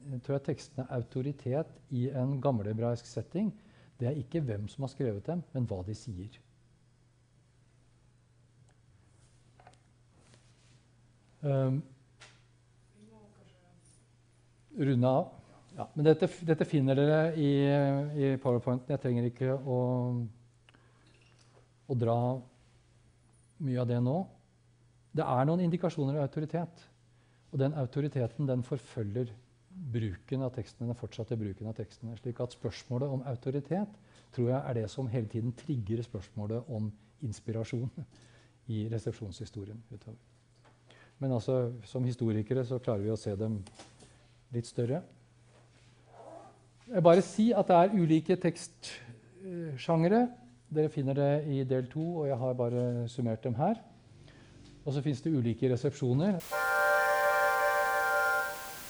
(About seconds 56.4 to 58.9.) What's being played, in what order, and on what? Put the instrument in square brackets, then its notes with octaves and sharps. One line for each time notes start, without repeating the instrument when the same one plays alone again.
[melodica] A#4 C5 G5 [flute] D5